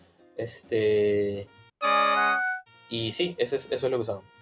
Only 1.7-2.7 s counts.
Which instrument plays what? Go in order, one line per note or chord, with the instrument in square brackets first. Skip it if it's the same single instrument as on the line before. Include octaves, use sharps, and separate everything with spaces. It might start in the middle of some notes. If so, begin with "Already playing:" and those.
[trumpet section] G#3 C#4 D#6 [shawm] D5
[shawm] F#5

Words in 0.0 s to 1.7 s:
Este,